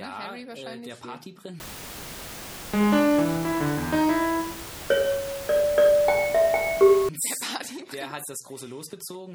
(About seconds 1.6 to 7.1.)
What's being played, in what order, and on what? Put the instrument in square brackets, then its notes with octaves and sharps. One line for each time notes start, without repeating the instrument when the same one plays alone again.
[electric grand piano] G#3
D4
E3
E4
D3
E2
D#4
E4
[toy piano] C#5
D5
D5
G5
E5
G5
G4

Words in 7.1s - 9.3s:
Der Partyprinz. Der hat das große Los gezogen.